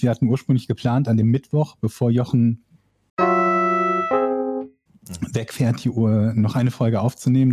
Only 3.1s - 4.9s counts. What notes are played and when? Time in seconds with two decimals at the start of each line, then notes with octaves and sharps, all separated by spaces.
3.19 F#3 F4 F#4 E5
4.11 C4 G#4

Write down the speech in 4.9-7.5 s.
wegfährt, die Uhr noch eine Folge aufzunehmen.